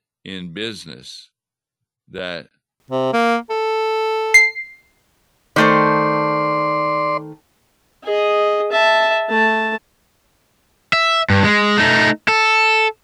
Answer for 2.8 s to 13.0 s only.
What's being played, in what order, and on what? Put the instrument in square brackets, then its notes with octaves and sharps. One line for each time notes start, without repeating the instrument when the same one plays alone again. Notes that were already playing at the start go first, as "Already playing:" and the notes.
[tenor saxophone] C3
A#3
A4
[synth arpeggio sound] C7
[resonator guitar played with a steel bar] D#3 A3 C5 [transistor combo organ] D5 C6
[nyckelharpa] G#4 D#5
E5 A5
A3 A5
[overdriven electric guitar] E5
G2
G#3
A3 D#4
A4